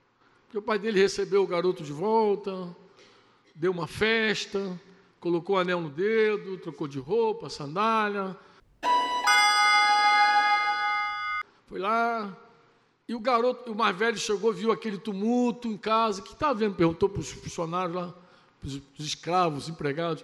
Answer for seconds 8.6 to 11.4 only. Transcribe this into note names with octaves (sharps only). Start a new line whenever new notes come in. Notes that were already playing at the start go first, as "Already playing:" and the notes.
B5
G#5 D#6 F#6 C7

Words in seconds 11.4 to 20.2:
foi lá. E o garoto, o mais velho chegou, viu aquele tumulto em casa. O que está vendo? Perguntou para os funcionários lá, para os escravos, os empregados.